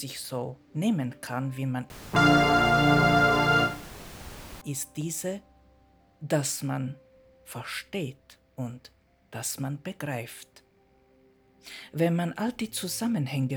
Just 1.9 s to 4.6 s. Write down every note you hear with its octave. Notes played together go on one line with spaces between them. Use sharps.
A#1 D3 F5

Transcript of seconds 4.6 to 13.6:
ist, diese, dass man versteht und dass man begreift. Wenn man all die Zusammenhänge